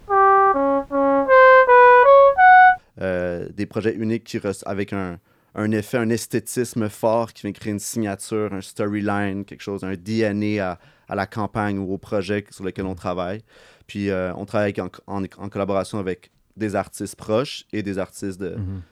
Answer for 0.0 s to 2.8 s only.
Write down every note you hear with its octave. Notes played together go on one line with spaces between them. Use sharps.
G4
C#4
C#4
C5
B4
C#5
F#5